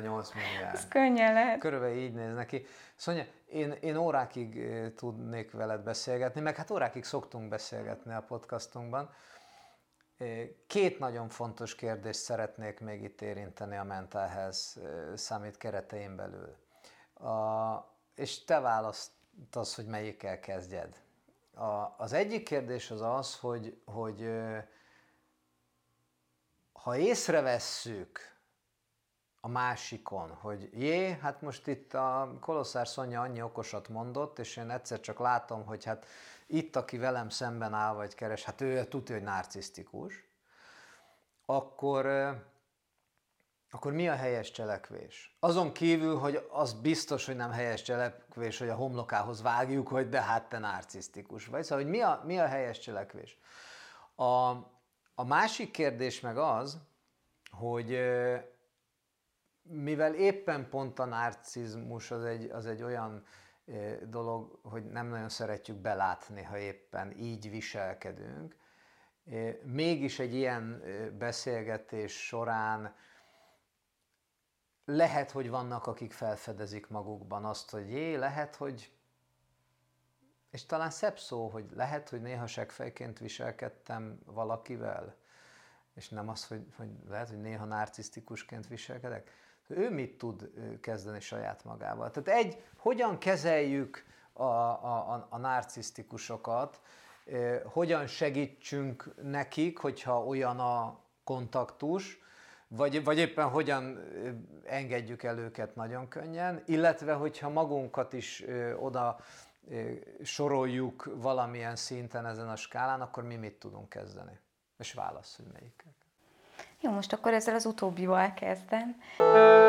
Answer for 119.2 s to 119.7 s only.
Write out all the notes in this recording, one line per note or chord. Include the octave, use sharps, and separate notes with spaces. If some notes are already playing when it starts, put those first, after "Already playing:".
Already playing: E3 A4
A3